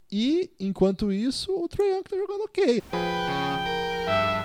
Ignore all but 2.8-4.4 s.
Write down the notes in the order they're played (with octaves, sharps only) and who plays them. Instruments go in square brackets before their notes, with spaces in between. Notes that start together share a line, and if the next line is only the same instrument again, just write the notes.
[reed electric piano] F3 G#4 B5 [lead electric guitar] B4 [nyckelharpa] G5
[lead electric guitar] C#3
A#4
[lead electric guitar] G2 [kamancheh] E5